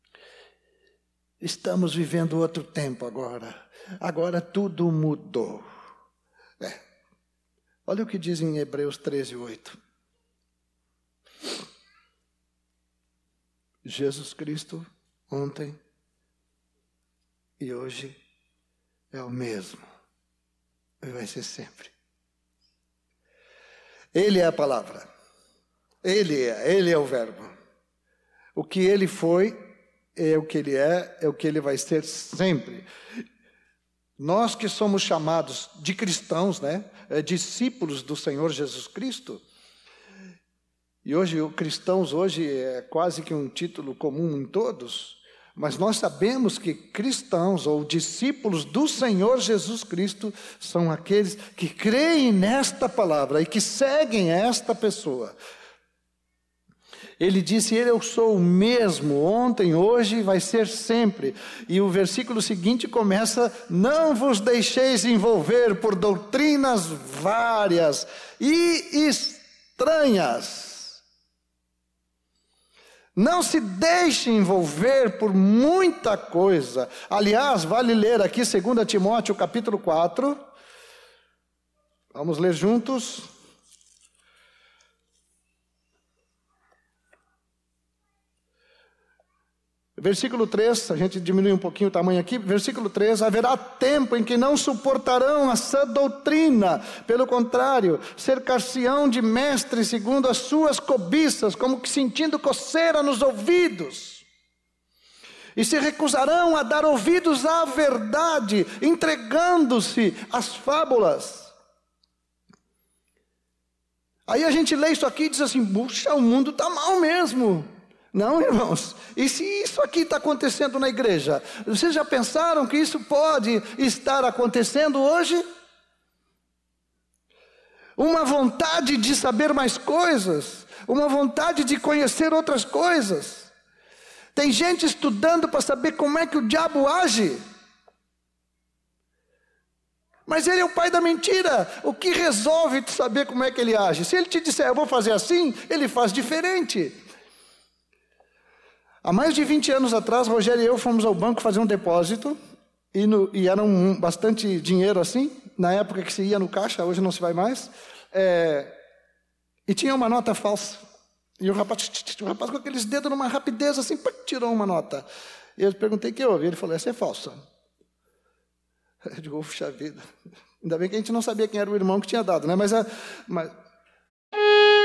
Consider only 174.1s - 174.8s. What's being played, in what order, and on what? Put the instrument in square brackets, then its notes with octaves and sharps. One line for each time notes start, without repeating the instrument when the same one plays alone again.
[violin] G#4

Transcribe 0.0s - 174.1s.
Estamos vivendo outro tempo agora. Agora tudo mudou. É. Olha o que diz em Hebreus 13, 8. Jesus Cristo, ontem e hoje, é o mesmo. E vai ser sempre. Ele é a palavra. Ele é, ele é o verbo. O que ele foi é o que ele é, é o que ele vai ser sempre. Nós que somos chamados de cristãos, né, é, discípulos do Senhor Jesus Cristo, e hoje o cristãos hoje é quase que um título comum em todos, mas nós sabemos que cristãos ou discípulos do Senhor Jesus Cristo são aqueles que creem nesta palavra e que seguem esta pessoa. Ele disse: Eu sou o mesmo, ontem, hoje, vai ser sempre. E o versículo seguinte começa: Não vos deixeis envolver por doutrinas várias e estranhas. Não se deixe envolver por muita coisa. Aliás, vale ler aqui 2 Timóteo capítulo 4. Vamos ler juntos. Versículo 3, a gente diminui um pouquinho o tamanho aqui. Versículo 3: Haverá tempo em que não suportarão a sã doutrina, pelo contrário, cercar-se-ão de mestres segundo as suas cobiças, como que sentindo coceira nos ouvidos. E se recusarão a dar ouvidos à verdade, entregando-se às fábulas. Aí a gente lê isso aqui e diz assim: puxa, o mundo está mal mesmo. Não, irmãos. E se isso aqui está acontecendo na igreja, vocês já pensaram que isso pode estar acontecendo hoje? Uma vontade de saber mais coisas, uma vontade de conhecer outras coisas. Tem gente estudando para saber como é que o diabo age. Mas ele é o pai da mentira. O que resolve saber como é que ele age? Se ele te disser, eu vou fazer assim, ele faz diferente. Há mais de 20 anos atrás, Rogério e eu fomos ao banco fazer um depósito, e, no, e era um, bastante dinheiro assim, na época que se ia no caixa, hoje não se vai mais, é, e tinha uma nota falsa. E o rapaz, o rapaz com aqueles dedos numa rapidez assim, tirou uma nota. E eu perguntei o que houve, ele falou, essa é falsa. Eu digo, puxa vida. Ainda bem que a gente não sabia quem era o irmão que tinha dado, né? Mas, mas,